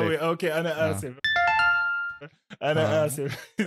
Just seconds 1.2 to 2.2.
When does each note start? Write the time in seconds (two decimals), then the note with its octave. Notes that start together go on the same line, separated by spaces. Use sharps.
1.24 A6
1.36 F5
1.48 A5
1.59 F6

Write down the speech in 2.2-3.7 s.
آه. أنا آه. آسف.